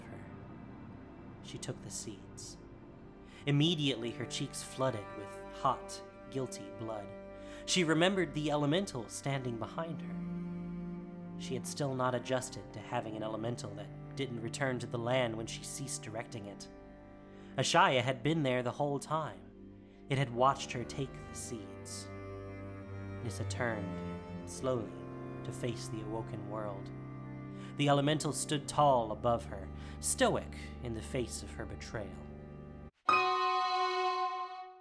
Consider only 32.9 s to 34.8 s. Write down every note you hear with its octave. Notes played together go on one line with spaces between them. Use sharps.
F#4 C6 D#6 D#7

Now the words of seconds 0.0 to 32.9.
her. She took the seeds. Immediately, her cheeks flooded with hot, guilty blood. She remembered the elemental standing behind her. She had still not adjusted to having an elemental that didn't return to the land when she ceased directing it. Ashaya had been there the whole time. It had watched her take the seeds. Nissa turned, slowly, to face the awoken world. The elemental stood tall above her, stoic in the face of her betrayal.